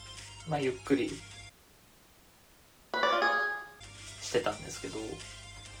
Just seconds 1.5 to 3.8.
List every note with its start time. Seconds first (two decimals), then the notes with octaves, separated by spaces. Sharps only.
2.94 B4
3.03 D5
3.12 F4
3.22 G#4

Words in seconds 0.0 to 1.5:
まあゆっくり